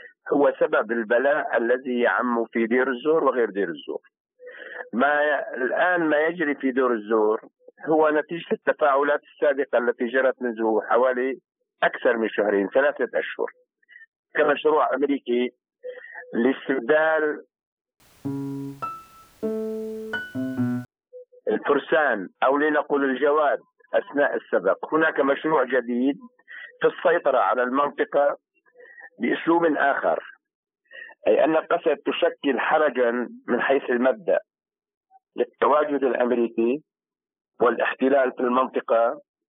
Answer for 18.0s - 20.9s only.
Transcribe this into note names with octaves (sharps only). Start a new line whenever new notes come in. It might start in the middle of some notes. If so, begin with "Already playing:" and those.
C#3
E6
A3
F#6
C3
B2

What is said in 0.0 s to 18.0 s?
هو سبب البلاء الذي يعم في دير الزور وغير دير الزور. ما الآن ما يجري في دير الزور هو نتيجة التفاعلات السابقة التي جرت منذ حوالي أكثر من شهرين ثلاثة أشهر. كمشروع أمريكي لاستبدال